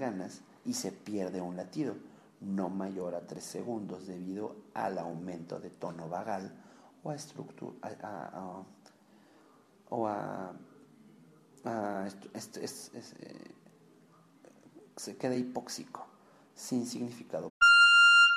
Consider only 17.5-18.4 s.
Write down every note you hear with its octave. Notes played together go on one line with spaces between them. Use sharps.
F6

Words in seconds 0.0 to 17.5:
ganas y se pierde un latido, no mayor a 3 segundos debido al aumento de tono vagal o a estructura o a, eh, se queda hipóxico sin significado